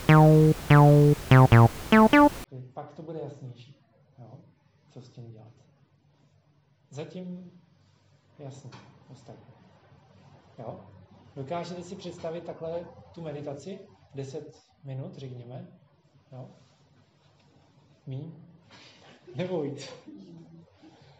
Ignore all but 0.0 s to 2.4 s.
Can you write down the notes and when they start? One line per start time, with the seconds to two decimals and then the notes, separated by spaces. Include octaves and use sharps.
0.09 D#3
0.70 D3
1.31 C3
1.52 A#2
1.92 A3
2.13 D4